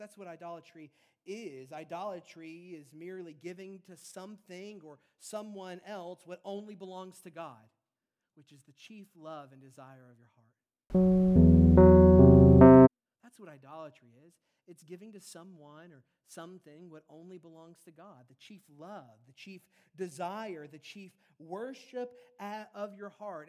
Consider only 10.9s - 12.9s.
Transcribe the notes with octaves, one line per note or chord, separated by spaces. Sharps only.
F#3
E2
F#3
C3
C3